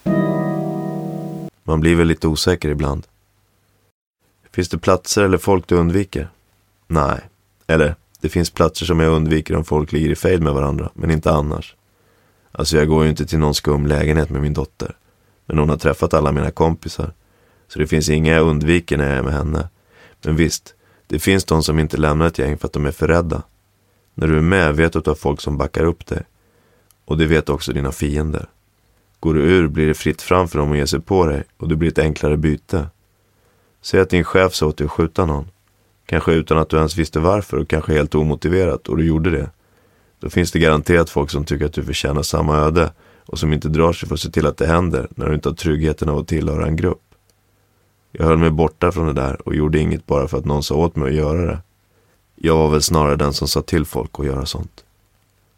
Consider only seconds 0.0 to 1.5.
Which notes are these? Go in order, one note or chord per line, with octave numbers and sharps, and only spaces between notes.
D#3 F#3 G3 A#3 E4 D#5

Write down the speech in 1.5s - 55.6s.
man blir väl lite osäker ibland. Finns det platser eller folk du undviker? Nej. Eller, det finns platser som jag undviker om folk ligger i fejd med varandra, men inte annars. Alltså jag går ju inte till någon skum lägenhet med min dotter. Men hon har träffat alla mina kompisar. Så det finns inga jag undviker när jag är med henne. Men visst, det finns de som inte lämnar ett gäng för att de är för rädda. När du är med vet du att du har folk som backar upp dig. Och det vet också dina fiender. Går du ur blir det fritt fram för dem att ge sig på dig och du blir ett enklare byte. Säg att din chef sa åt dig att skjuta någon. Kanske utan att du ens visste varför och kanske helt omotiverat och du gjorde det. Då finns det garanterat folk som tycker att du förtjänar samma öde och som inte drar sig för att se till att det händer när du inte har tryggheten av att tillhöra en grupp. Jag höll mig borta från det där och gjorde inget bara för att någon sa åt mig att göra det. Jag var väl snarare den som sa till folk att göra sånt.